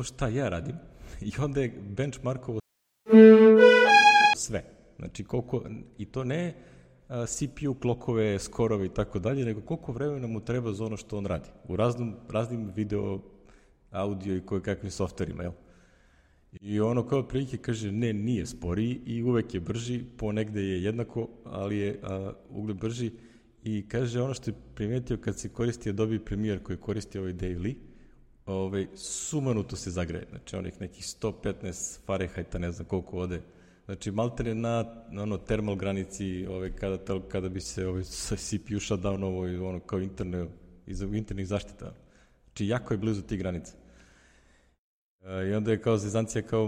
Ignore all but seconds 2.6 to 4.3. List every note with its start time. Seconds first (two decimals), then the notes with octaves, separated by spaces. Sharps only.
3.12 A3
3.58 B4
3.89 G#5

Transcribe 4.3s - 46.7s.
sve. Znači, koliko, i to ne CPU, klokove, skorove i tako dalje, nego koliko vremena mu treba za ono što on radi. U raznim, raznim video, audio i koje kakvim softverima, jel? I ono kao prilike kaže, ne, nije sporiji i uvek je brži, ponegde je jednako, ali je a, ugled brži i kaže ono što je primetio kad se koristi Adobe Premiere koji koristi ovaj Lee, ovaj, sumanuto se zagreje, znači onih nekih 115 Fahrenheita, ne znam koliko ode, znači maltene na, na ono termal granici ovaj, kada, kada bi se ovaj, CPU shutdown ovo ono kao interne, iz internih zaštita. Znači jako je blizu tih granica. I onda je kao zezancija kao